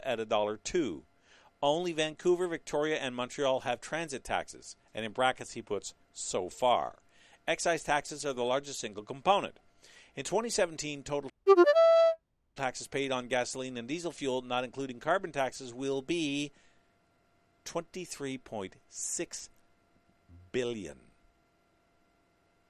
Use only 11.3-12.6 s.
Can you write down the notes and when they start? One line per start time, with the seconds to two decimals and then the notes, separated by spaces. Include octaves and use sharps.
11.47 G4
11.56 F4
11.65 D5
11.74 E5